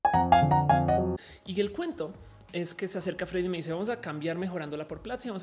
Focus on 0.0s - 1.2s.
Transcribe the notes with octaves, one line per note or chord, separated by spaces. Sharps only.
G#5
F2 F#5 A#5
F5 G#5
D3
F#5 A#5
F2 F5 G#5
D#5 F#5
F#3